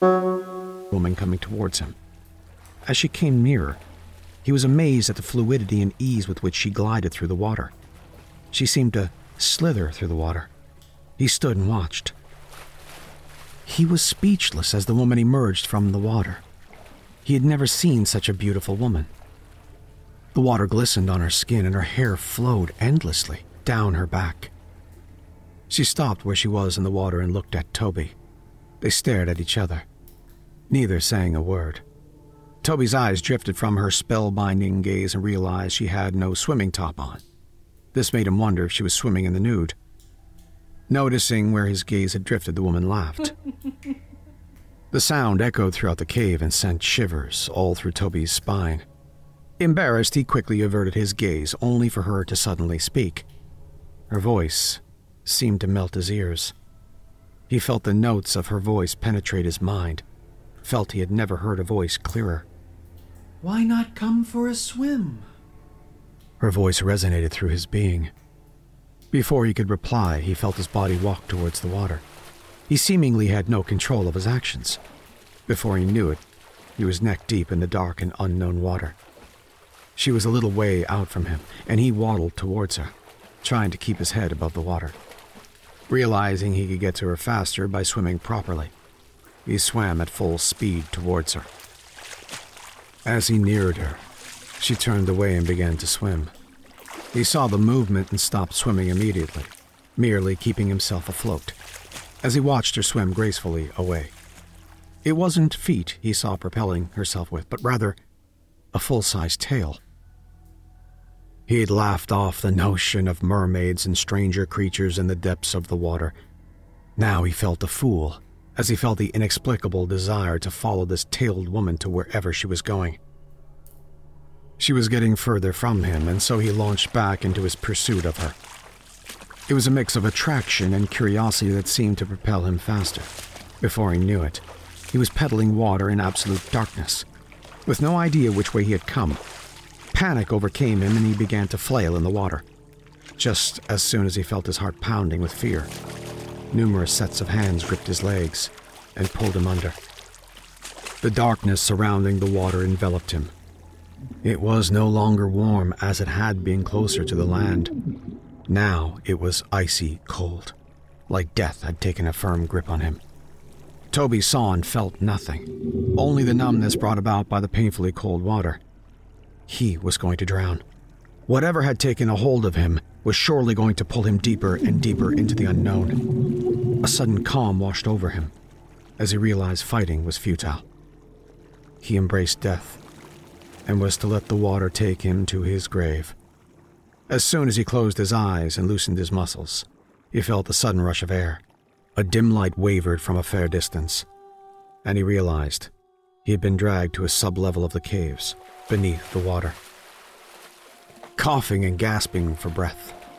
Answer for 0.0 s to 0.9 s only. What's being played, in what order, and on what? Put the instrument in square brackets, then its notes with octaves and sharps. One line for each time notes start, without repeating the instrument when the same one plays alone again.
[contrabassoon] F#3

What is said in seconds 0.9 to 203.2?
woman coming towards him. As she came nearer, he was amazed at the fluidity and ease with which she glided through the water. She seemed to slither through the water. He stood and watched. He was speechless as the woman emerged from the water. He had never seen such a beautiful woman. The water glistened on her skin and her hair flowed endlessly down her back. She stopped where she was in the water and looked at Toby. They stared at each other, neither saying a word. Toby's eyes drifted from her spellbinding gaze and realized she had no swimming top on. This made him wonder if she was swimming in the nude. Noticing where his gaze had drifted, the woman laughed. the sound echoed throughout the cave and sent shivers all through Toby's spine. Embarrassed, he quickly averted his gaze, only for her to suddenly speak. Her voice seemed to melt his ears. He felt the notes of her voice penetrate his mind, felt he had never heard a voice clearer. Why not come for a swim? Her voice resonated through his being. Before he could reply, he felt his body walk towards the water. He seemingly had no control of his actions. Before he knew it, he was neck deep in the dark and unknown water. She was a little way out from him, and he waddled towards her trying to keep his head above the water. Realizing he could get to her faster by swimming properly, he swam at full speed towards her. As he neared her, she turned away and began to swim. He saw the movement and stopped swimming immediately, merely keeping himself afloat, as he watched her swim gracefully away. It wasn't feet he saw propelling herself with, but rather a full sized tail. He had laughed off the notion of mermaids and stranger creatures in the depths of the water. Now he felt a fool, as he felt the inexplicable desire to follow this tailed woman to wherever she was going. She was getting further from him, and so he launched back into his pursuit of her. It was a mix of attraction and curiosity that seemed to propel him faster. Before he knew it, he was pedaling water in absolute darkness, with no idea which way he had come Panic overcame him and he began to flail in the water. Just as soon as he felt his heart pounding with fear, numerous sets of hands gripped his legs and pulled him under. The darkness surrounding the water enveloped him. It was no longer warm as it had been closer to the land. Now it was icy cold, like death had taken a firm grip on him. Toby saw and felt nothing, only the numbness brought about by the painfully cold water. He was going to drown. Whatever had taken a hold of him was surely going to pull him deeper and deeper into the unknown. A sudden calm washed over him as he realized fighting was futile. He embraced death and was to let the water take him to his grave. As soon as he closed his eyes and loosened his muscles, he felt a sudden rush of air. A dim light wavered from a fair distance, and he realized he had been dragged to a sublevel of the caves, beneath the water. Coughing and gasping for breath,